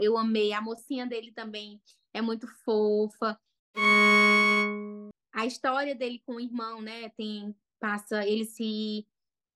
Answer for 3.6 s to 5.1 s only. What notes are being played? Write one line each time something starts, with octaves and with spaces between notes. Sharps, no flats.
G#3 C#6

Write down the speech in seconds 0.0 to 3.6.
Eu amei. A mocinha dele também é muito fofa.